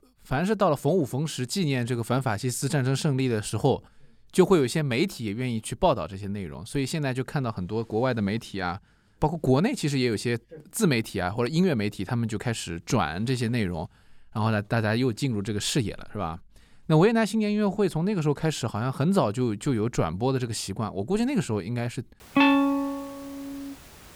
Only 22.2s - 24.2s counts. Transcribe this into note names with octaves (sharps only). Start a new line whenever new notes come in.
C#4 A5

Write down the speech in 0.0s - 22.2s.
凡是到了逢五逢十纪念这个反法西斯战争胜利的时候，就会有一些媒体也愿意去报道这些内容，所以现在就看到很多国外的媒体啊，包括国内其实也有些自媒体啊或者音乐媒体，他们就开始转这些内容，然后呢，大家又进入这个视野了，是吧？那维也纳新年音乐会从那个时候开始，好像很早就就有转播的这个习惯。我估计那个时候应该是